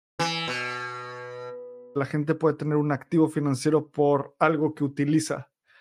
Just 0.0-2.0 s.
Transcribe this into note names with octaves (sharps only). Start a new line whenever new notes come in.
E3
B2